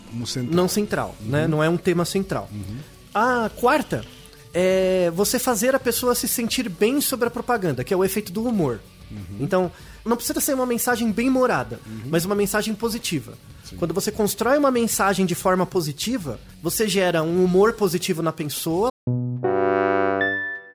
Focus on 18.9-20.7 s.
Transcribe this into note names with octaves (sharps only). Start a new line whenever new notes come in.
B2
G2 F#4
A6